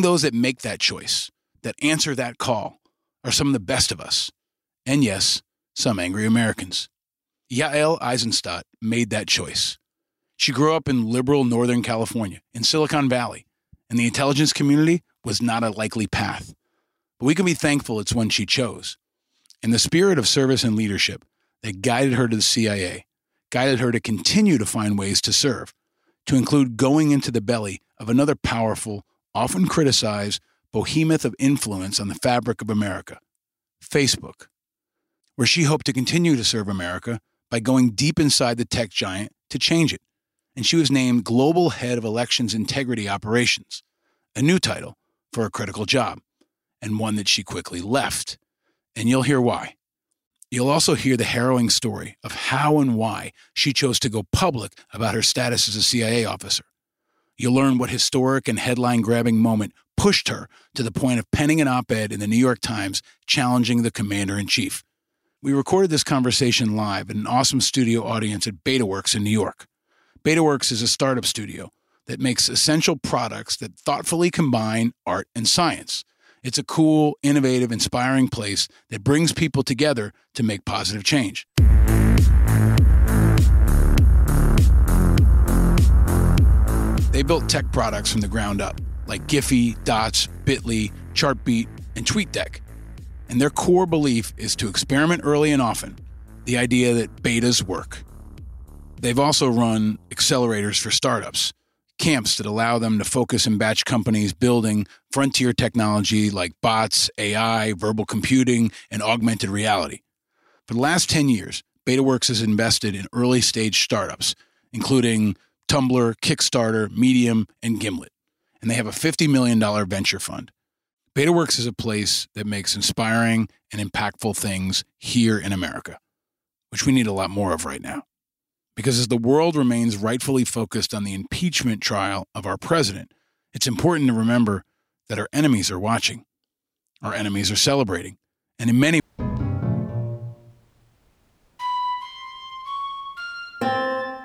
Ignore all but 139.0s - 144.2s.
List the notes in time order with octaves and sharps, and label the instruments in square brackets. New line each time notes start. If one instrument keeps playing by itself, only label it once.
[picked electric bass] F1 C2 B2 G#3
G2 C3 C#4
A#2 C#3 F3 A3
A#2
[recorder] B5
C6
C#6
F6
[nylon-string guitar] C4 [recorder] A6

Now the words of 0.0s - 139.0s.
those that make that choice, that answer that call, are some of the best of us and yes, some angry Americans. Yael Eisenstadt made that choice. She grew up in liberal Northern California, in Silicon Valley, and the intelligence community was not a likely path. But we can be thankful it's one she chose. In the spirit of service and leadership that guided her to the CIA, guided her to continue to find ways to serve, to include going into the belly of another powerful, often criticized behemoth of influence on the fabric of America, Facebook where she hoped to continue to serve America by going deep inside the tech giant to change it. And she was named Global Head of Elections Integrity Operations, a new title for a critical job, and one that she quickly left and you'll hear why. You'll also hear the harrowing story of how and why she chose to go public about her status as a CIA officer. You'll learn what historic and headline grabbing moment pushed her to the point of penning an op ed in the New York Times challenging the commander in chief. We recorded this conversation live in an awesome studio audience at BetaWorks in New York. BetaWorks is a startup studio that makes essential products that thoughtfully combine art and science. It's a cool, innovative, inspiring place that brings people together to make positive change. They built tech products from the ground up, like Giphy, Dots, Bitly, Chartbeat, and TweetDeck. And their core belief is to experiment early and often, the idea that betas work. They've also run accelerators for startups, camps that allow them to focus and batch companies building frontier technology like bots, AI, verbal computing, and augmented reality. For the last 10 years, BetaWorks has invested in early stage startups, including Tumblr, Kickstarter, Medium, and Gimlet. And they have a $50 million venture fund. BetaWorks is a place that makes inspiring and impactful things here in America, which we need a lot more of right now. Because as the world remains rightfully focused on the impeachment trial of our president, it's important to remember that our enemies are watching. Our enemies are celebrating. And in many